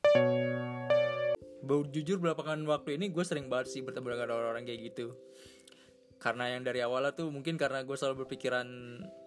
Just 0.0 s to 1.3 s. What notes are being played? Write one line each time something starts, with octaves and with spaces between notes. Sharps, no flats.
D5
B2 C#5
D5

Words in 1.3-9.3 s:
Bau jujur belakangan waktu ini gue sering banget sih bertemu dengan orang-orang kayak gitu. Karena yang dari awalnya tuh mungkin karena gue selalu berpikiran